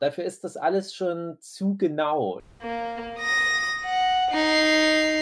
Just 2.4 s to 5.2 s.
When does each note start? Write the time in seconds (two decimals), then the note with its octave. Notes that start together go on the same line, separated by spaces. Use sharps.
2.62 A#3
3.20 D#6 A#6
3.85 F#5
4.31 D#4 C7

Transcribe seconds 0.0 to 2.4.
Dafür ist das alles schon zu genau.